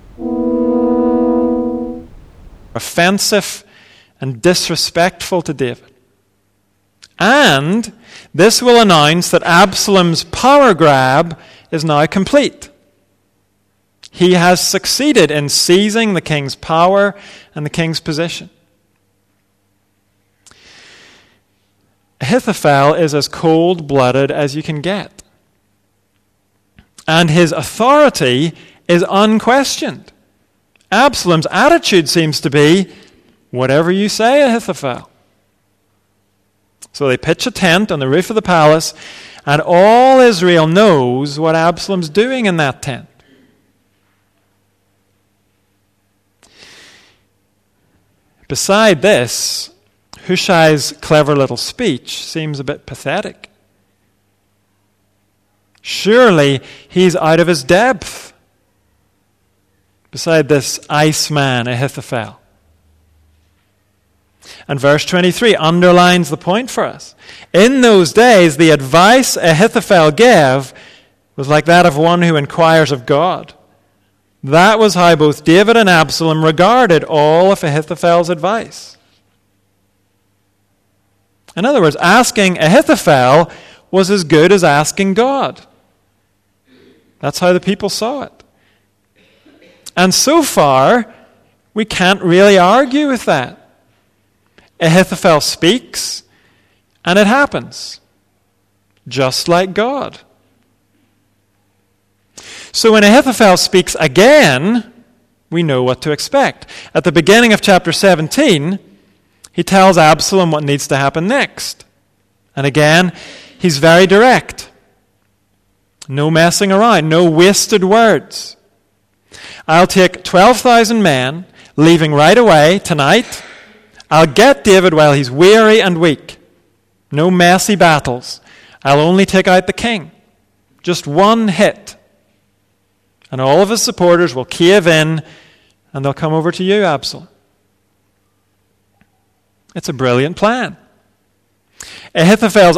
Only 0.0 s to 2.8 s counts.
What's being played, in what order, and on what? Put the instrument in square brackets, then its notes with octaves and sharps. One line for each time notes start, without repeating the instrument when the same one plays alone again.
[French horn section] A#3 B3 E4